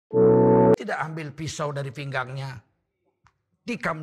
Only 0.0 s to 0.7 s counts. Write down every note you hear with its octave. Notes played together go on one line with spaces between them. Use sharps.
B2 F#3 C#4 E4 A4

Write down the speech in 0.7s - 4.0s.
tidak ambil pisau dari pinggangnya, tikam